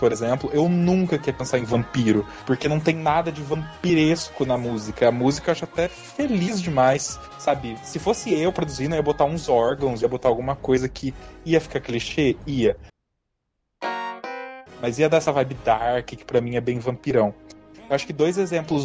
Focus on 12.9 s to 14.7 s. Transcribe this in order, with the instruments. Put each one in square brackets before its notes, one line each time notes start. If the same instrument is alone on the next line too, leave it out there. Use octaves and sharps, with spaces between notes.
[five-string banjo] F#3 A#3 F#4 [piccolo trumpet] A#5
[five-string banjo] C4 [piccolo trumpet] B4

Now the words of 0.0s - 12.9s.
por exemplo, eu nunca queria pensar em vampiro, porque não tem nada de vampiresco na música. A música eu acho até feliz demais, sabe? Se fosse eu produzindo, eu ia botar uns órgãos, ia botar alguma coisa que ia ficar clichê, ia,